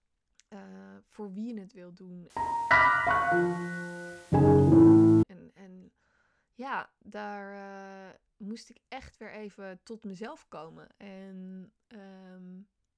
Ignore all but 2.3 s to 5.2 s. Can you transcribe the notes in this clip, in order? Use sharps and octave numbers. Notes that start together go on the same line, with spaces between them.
A#5
B5 D6 F6 F#6 A#6 B6
F5 C#6 F#6
F3
F#1 D#4 G#4 G#5
A2 E3